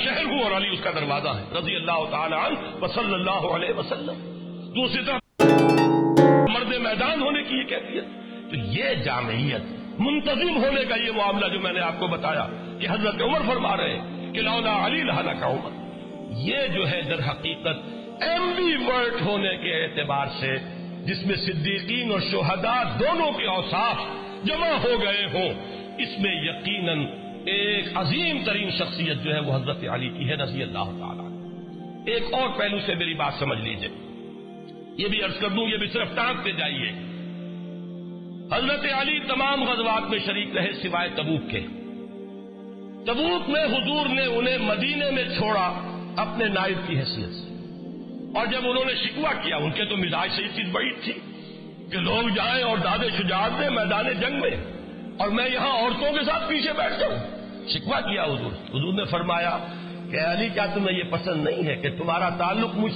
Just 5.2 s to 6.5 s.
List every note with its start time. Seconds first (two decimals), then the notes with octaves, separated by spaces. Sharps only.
5.40 C#3 E3 A3 D4 E5
5.49 A5
5.58 G5
5.69 A5
5.77 A#5
6.17 D3 F3 C#4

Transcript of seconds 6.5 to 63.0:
مرد میدان ہونے کی یہ کیفیت۔ تو یہ جامعیت منتظم ہونے کا یہ معاملہ جو میں نے آپ کو بتایا کہ حضرت عمر فرما رہے ہیں کہ لولا علی لہلا کا عمر۔ یہ جو ہے در حقیقت ایم بی ورٹ ہونے کے اعتبار سے جس میں صدیقین اور شہداء دونوں کے اوساف جمع ہو گئے ہوں، اس میں یقیناً ایک عظیم ترین شخصیت جو ہے وہ حضرت علی کی ہے، رضی اللہ تعالی ایک اور پہلو سے میری بات سمجھ لیجیے۔ یہ بھی عرض کر دوں، یہ بھی صرف ٹانک پہ جائیے۔ حضرت علی تمام غزوات میں شریک رہے سوائے تبوک کے۔ تبوک میں حضور نے انہیں مدینے میں چھوڑا اپنے نائب کی حیثیت سے۔ اور جب انہوں نے شکوا کیا، ان کے تو مزاج سے یہ چیز بڑی تھی کہ لوگ جائیں اور دادے شجاعت دیں میدان جنگ میں۔ اور میں یہاں عورتوں کے ساتھ پیچھے بیٹھ جاؤں شکوا کیا حضور۔ حضور نے فرمایا کہ علی، کیا تمہیں یہ پسند نہیں ہے کہ تمہارا تعلق مجھ